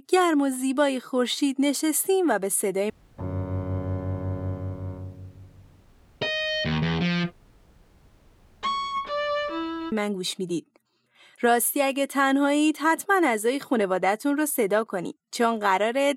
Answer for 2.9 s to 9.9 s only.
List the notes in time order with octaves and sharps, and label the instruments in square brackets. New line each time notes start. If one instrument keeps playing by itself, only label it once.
[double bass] G1 F#2
[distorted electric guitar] D#5
D#2
E2
F3
[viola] C#6
D5
E4